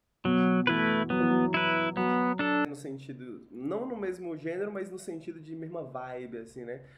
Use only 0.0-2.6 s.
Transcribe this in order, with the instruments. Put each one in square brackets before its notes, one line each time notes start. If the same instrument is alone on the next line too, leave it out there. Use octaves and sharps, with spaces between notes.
[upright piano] B2 [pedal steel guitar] F#3
[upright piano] E3 [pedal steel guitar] A3 E4 B4
[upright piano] F#3 [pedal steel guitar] B3
[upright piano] E3
F#3
[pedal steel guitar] E4 B4
[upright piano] F#3 [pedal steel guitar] B3
[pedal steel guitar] D4 A4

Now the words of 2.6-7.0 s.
No sentido. Não no mesmo gênero, mas no sentido de mesma vibe, assim, né?